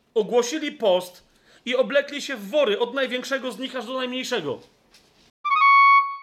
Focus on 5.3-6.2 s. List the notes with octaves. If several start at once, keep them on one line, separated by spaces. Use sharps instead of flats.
D6
C#6
D#6
C#6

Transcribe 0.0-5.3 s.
ogłosili post i oblekli się w wory od największego z nich aż do najmniejszego.